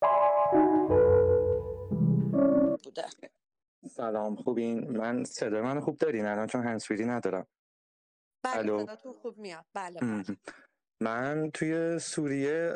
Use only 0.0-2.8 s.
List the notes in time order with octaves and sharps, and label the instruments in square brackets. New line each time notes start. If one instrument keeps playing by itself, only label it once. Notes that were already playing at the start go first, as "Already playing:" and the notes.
[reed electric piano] D5 E5 G#5 B5 C6
D#4 F#4 G#5
C2 F#2 A4 B4
C3 E3 G3 G#3
C4 C#4 E4 C#5 D5